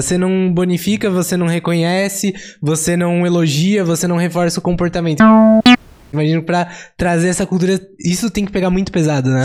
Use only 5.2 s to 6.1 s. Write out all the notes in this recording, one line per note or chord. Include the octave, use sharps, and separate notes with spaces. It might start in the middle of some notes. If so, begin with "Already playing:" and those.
Already playing: A3
B3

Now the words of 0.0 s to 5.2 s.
Você não bonifica, você não reconhece, você não elogia, você não reforça o comportamento.